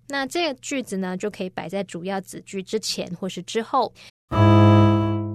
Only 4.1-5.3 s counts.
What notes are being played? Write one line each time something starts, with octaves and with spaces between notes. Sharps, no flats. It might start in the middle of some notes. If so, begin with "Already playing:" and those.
G#2 E4